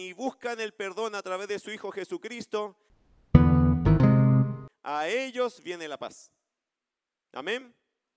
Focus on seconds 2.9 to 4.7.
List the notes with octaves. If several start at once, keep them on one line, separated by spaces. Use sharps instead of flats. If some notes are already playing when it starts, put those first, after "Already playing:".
E2 D3 E3 B3
G#1 D#3 E3
C3 G#3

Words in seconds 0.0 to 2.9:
y buscan el perdón a través de su Hijo Jesucristo,